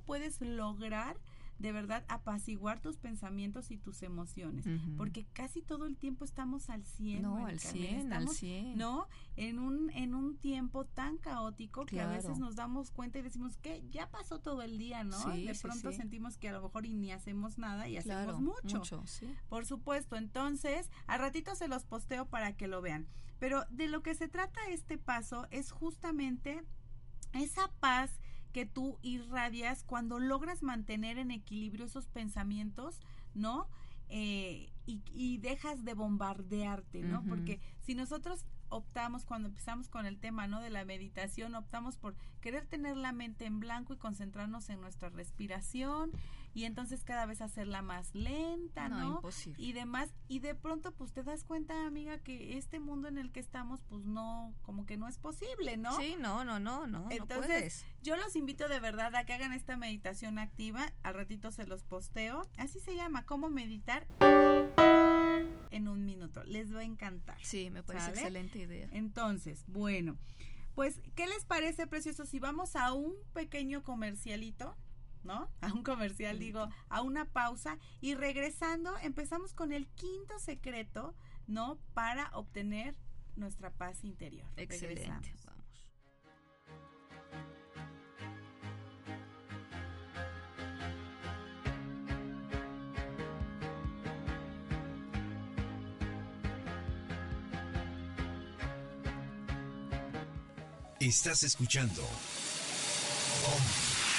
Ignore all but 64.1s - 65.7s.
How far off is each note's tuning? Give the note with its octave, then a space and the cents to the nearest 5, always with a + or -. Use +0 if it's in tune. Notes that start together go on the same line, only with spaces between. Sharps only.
D4 -10 G4 +0 C#5 +0
E4 +0 D#5 +20 F#5 +0